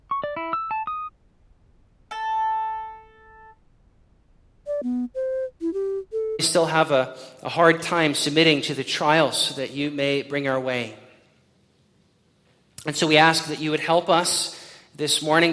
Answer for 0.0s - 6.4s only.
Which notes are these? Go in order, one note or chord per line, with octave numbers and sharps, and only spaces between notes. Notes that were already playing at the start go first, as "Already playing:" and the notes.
C#6
D5
E4
E6
A5
D#6
A4 A5
D5
B3
C5
E4
G4
A4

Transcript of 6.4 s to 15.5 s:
still have a, a hard time submitting to the trials that you may bring our way. And so we ask that you would help us this morning